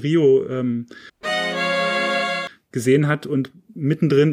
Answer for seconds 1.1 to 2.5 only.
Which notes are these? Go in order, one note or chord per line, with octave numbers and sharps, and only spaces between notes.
F3 G#3 C4 D#5 F#5
C#5 F5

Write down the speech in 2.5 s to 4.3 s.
gesehen hat und mittendrin